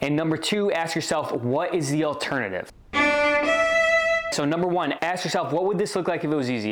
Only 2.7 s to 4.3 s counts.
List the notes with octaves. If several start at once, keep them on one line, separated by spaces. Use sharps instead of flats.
D4
E5